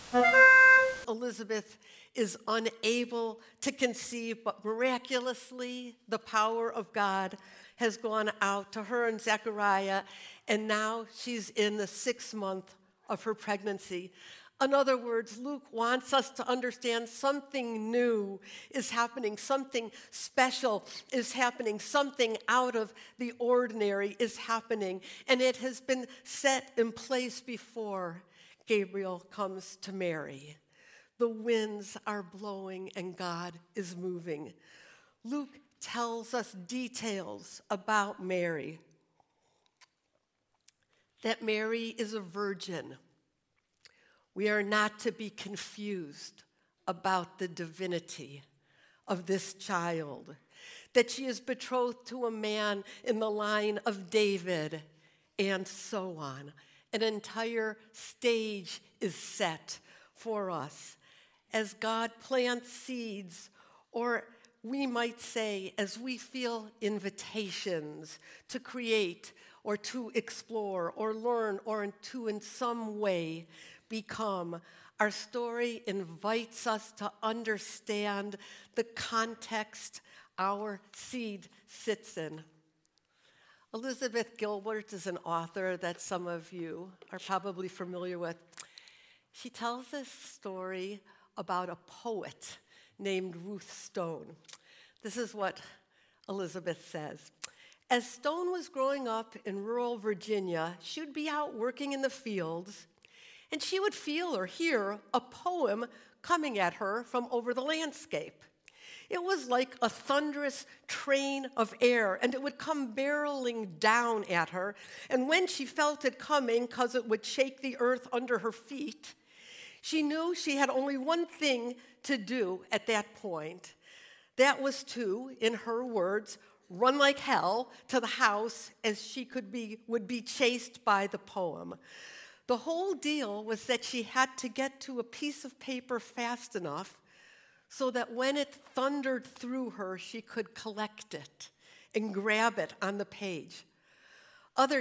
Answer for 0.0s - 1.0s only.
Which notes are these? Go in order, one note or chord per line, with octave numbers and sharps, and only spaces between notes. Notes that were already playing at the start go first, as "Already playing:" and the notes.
B3
F5
C5